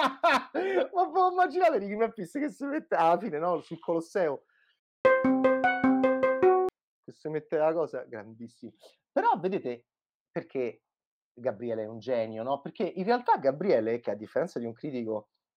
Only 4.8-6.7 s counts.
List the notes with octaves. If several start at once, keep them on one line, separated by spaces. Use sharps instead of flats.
C5
C4
C5
F#5
C4
C5
C5
F#4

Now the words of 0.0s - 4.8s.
Ma può immaginare Ricky Memphis che si mette alla fine, no? Sul Colosseo,